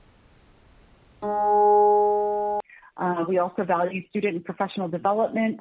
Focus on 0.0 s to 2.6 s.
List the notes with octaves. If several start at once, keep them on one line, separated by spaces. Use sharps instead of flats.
G#3